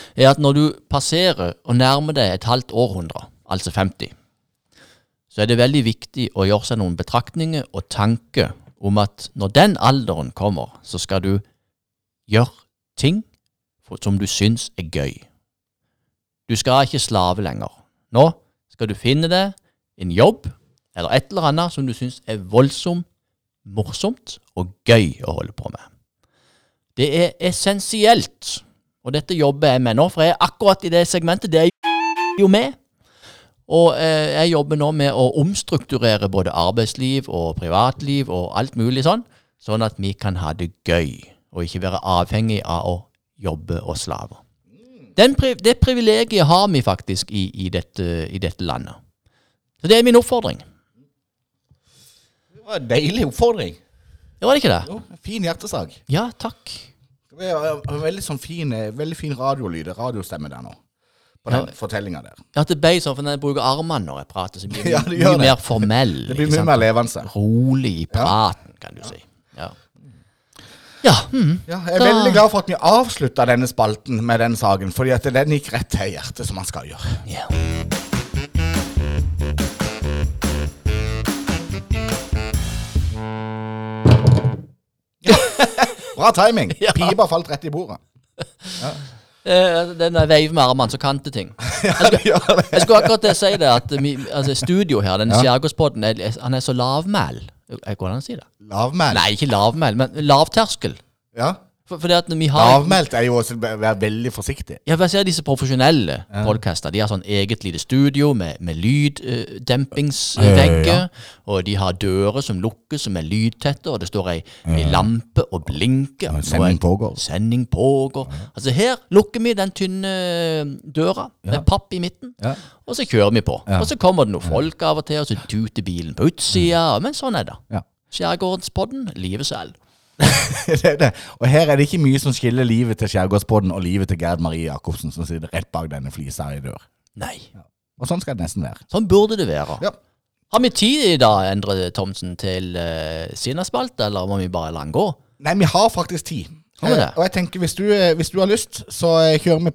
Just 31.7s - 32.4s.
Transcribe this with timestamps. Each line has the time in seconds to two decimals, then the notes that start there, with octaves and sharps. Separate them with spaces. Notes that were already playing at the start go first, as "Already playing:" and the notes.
31.84 E4 G#5
32.00 A5
32.16 F4 A5